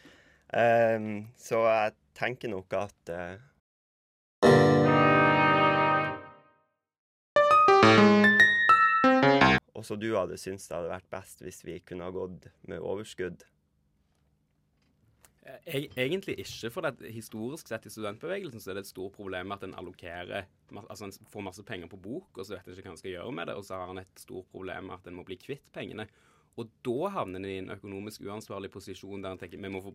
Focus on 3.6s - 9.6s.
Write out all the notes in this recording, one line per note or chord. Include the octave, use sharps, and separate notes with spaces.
G2 A#2 D3
G3 C4 D#4
D5
D#6
G4
A2
G#3
A6
A#6
E6
C4
C#3
C2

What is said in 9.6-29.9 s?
også du hadde syntes det hadde vært best hvis vi kunne ha gått med overskudd. Egentlig ikke, for det, historisk sett i studentbevegelsen så er det et stort problem at en allokerer altså en får masse penger på bok, og så vet en ikke hva en skal gjøre med det, og så har en et stort problem med at en må bli kvitt pengene. Og da havner en i en økonomisk uansvarlig posisjon der en tenker vi må få